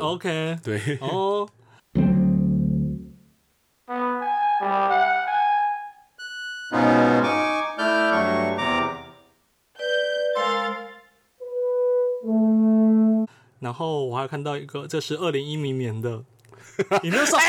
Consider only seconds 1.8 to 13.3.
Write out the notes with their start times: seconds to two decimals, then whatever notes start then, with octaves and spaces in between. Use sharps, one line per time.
1.95 D2 F#3 C4
3.89 B3
4.21 G#5
4.60 G3
4.90 F#5
5.27 G#5
6.19 F#6
6.72 G#2 B2 B3 C#4 D#4 F4
7.23 D#4 G#5 C#6 D6
7.78 A3 E4 D5 F6 G6
8.12 G2 F#3 A3 C#6
8.58 E2 C3 A#5 D6
9.79 B4 D5 G6
10.35 G#3 A#4 C5 F5 C6 E6 A6
11.41 B4
12.24 A3